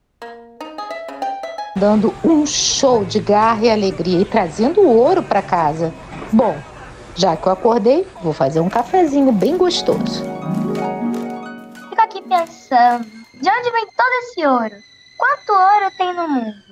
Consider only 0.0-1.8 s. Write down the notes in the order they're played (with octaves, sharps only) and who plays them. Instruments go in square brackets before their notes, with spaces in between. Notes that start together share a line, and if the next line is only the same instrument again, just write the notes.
[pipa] A#3
D#4
G#4
E5
C#3
G5
E5
G#5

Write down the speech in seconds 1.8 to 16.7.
dando um show de garra e alegria e trazendo ouro para casa. Bom, já que eu acordei, vou fazer um cafezinho bem gostoso. Fico aqui pensando, de onde vem todo esse ouro? Quanto ouro tem no mundo?